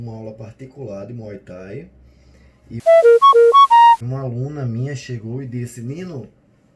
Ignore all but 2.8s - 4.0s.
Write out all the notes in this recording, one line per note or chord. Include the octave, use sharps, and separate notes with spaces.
E5
A#4
C#6
A#4
C#6
A#5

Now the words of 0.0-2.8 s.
uma aula particular de Muay Thai e